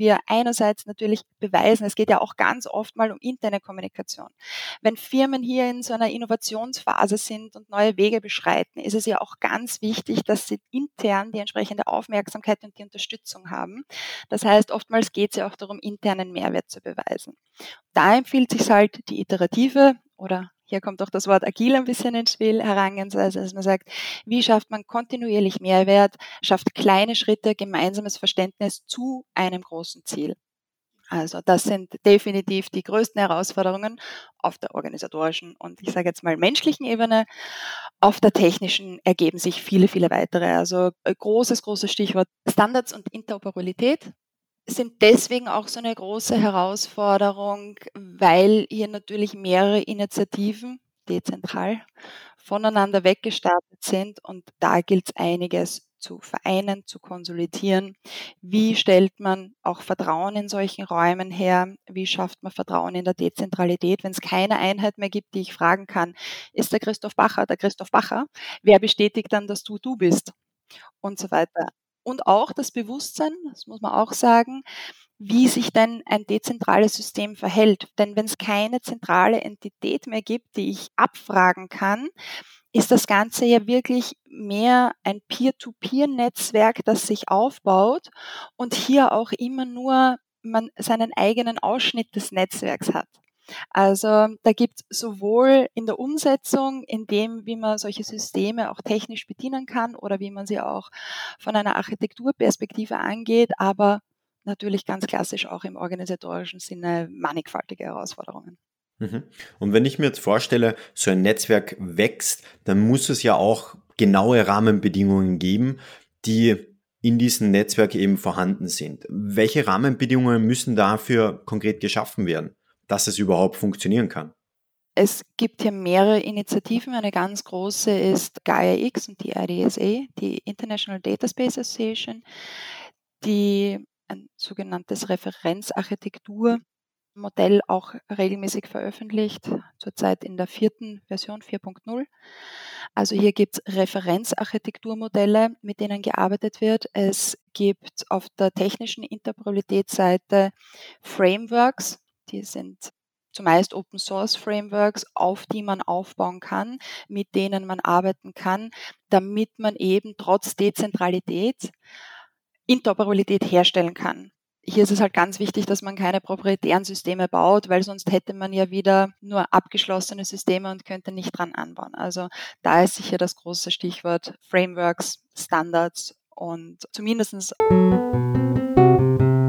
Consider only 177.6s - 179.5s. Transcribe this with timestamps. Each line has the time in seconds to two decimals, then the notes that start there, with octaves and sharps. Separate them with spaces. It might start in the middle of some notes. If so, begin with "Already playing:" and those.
Already playing: A4
177.70 F#3
177.91 B3
178.13 B2
178.35 C4
178.56 C4
178.77 C3 F#4
178.99 C3
179.20 C3